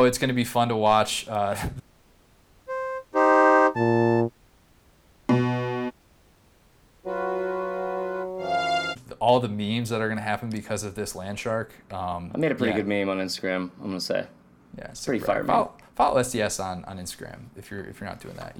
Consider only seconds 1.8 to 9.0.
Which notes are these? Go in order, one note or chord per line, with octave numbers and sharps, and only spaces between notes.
C5
D#4 G4 C5
A#2 A5
B2
F#3 F4 F#4 B4
F#2 E3 F3 F5